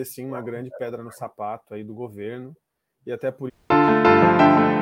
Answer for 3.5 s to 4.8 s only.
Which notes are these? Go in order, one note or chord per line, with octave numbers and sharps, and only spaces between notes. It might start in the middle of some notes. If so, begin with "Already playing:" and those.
D3 F4 A4
A3
G2 F4 A4
F3
D3 E5 G5
A3